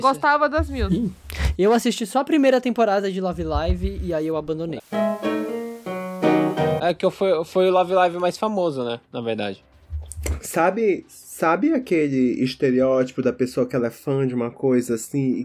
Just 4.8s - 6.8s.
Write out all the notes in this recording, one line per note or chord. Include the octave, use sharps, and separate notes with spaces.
G#3 E5
A3 D#4 C#5
A#3
F#3
D#3 F#3 C#4 D#4 F#4 G4
C#2 F#2 D#3 B3 D#4 G5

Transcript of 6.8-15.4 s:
É que foi, foi o Love Live mais famoso, né? Na verdade. Sabe, sabe aquele estereótipo da pessoa que ela é fã de uma coisa assim, e